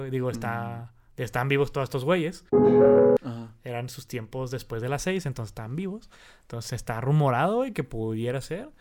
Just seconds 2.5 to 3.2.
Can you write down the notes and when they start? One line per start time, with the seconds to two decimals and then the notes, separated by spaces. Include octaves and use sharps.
2.52 B2 G#3 B3 G#4
2.66 G#4
2.80 C#5
2.94 B4